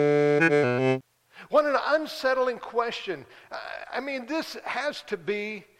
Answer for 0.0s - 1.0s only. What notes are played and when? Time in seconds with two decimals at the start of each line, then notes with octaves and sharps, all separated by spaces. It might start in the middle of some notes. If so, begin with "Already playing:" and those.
Already playing: D3
0.40 E3
0.49 D3
0.63 B2
0.79 C3